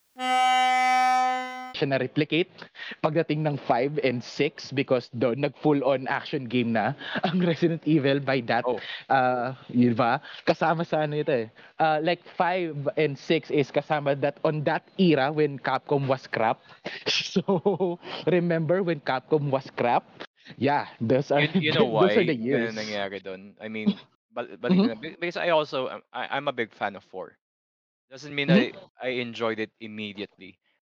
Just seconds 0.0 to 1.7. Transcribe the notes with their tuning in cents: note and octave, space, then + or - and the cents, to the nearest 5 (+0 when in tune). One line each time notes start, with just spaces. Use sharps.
C4 -45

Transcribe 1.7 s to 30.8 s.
siya na-replicate pagdating ng 5 and 6 because doon nag full on action game na ang Resident Evil by that Oh. uh, yun ba? Kasama sa ano ito eh. Uh, like 5 and 6 is kasama that on that era when Capcom was crap. So, remember when Capcom was crap? Yeah, those are, you, you know why those are the years. ganun nangyari doon? I mean, bal- balik Mhm. na. Be- Because I also, am- I, I'm a big fan of 4. Doesn't mean I, I enjoyed it immediately.